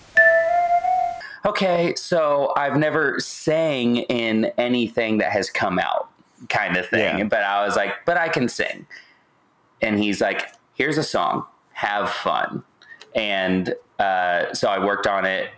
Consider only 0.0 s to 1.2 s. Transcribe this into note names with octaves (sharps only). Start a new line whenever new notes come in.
E5 A6
F5
F#5
F5